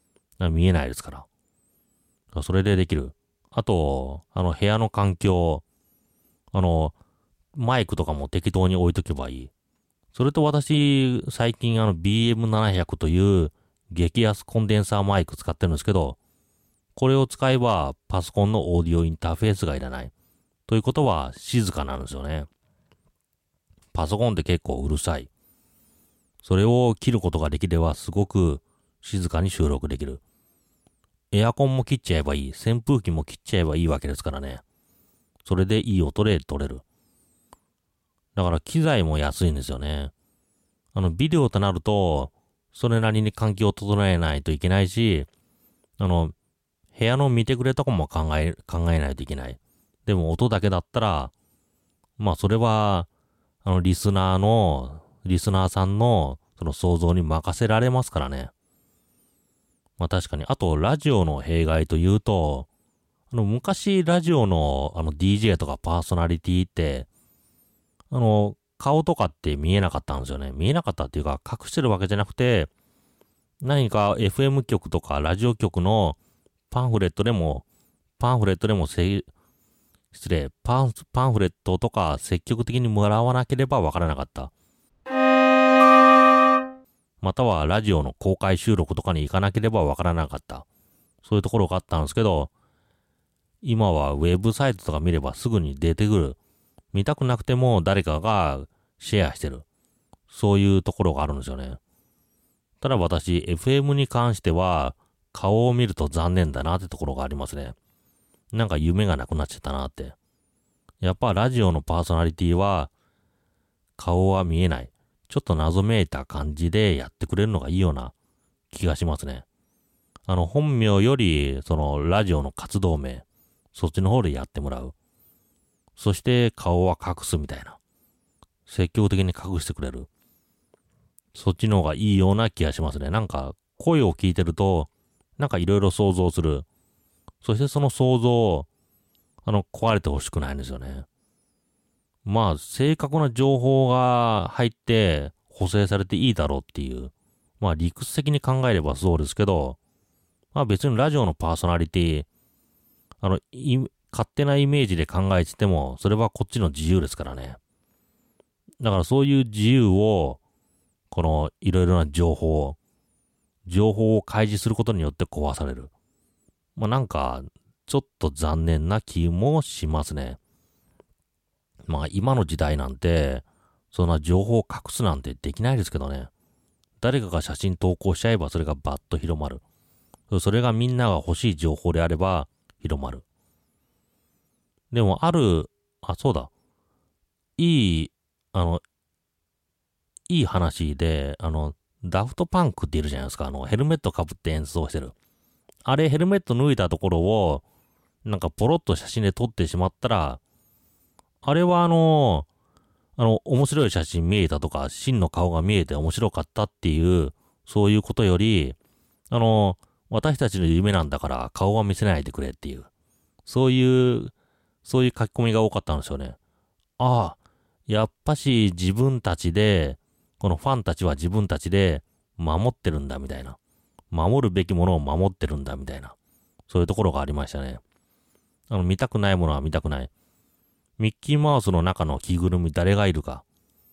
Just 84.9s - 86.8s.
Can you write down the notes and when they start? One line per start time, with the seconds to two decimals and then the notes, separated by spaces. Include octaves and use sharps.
85.11 C4 D#5
85.80 D6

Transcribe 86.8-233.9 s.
またはラジオの公開収録とかに行かなければわからなかった。そういうところがあったんですけど、今はウェブサイトとか見ればすぐに出てくる。見たくなくても誰かがシェアしてる。そういうところがあるんですよね。ただ私、FM に関しては、顔を見ると残念だなってところがありますね。なんか夢がなくなっちゃったなって。やっぱラジオのパーソナリティは、顔は見えない。ちょっと謎めいた感じでやってくれるのがいいような気がしますね。あの、本名より、その、ラジオの活動名、そっちの方でやってもらう。そして顔は隠すみたいな。積極的に隠してくれる。そっちの方がいいような気がしますね。なんか、声を聞いてると、なんかいろいろ想像する。そしてその想像を、あの、壊れてほしくないんですよね。まあ、正確な情報が入って補正されていいだろうっていう。まあ、理屈的に考えればそうですけど、まあ別にラジオのパーソナリティ、あの、勝手なイメージで考えてても、それはこっちの自由ですからね。だからそういう自由を、このいろいろな情報、情報を開示することによって壊される。まあなんか、ちょっと残念な気もしますね。まあ今の時代なんて、そんな情報を隠すなんてできないですけどね。誰かが写真投稿しちゃえばそれがバッと広まる。それがみんなが欲しい情報であれば、広まる。でも、ある、あ、そうだ。いい、あの、いい話で、あの、ダフトパンクっているじゃないですか。あの、ヘルメット被って演奏してる。あれ、ヘルメット脱いだところを、なんかポロッと写真で撮ってしまったら、あれはあの、あの、面白い写真見えたとか、真の顔が見えて面白かったっていう、そういうことより、あの、私たちの夢なんだから顔は見せないでくれっていう、そういう、そういう書き込みが多かったんですよね。ああ、やっぱし自分たちで、このファンたちは自分たちで守ってるんだみたいな。守るべきものを守ってるんだみたいな。そういうところがありましたね。あの、見たくないものは見たくない。ミッキーマウスの中の着ぐるみ誰がいるか。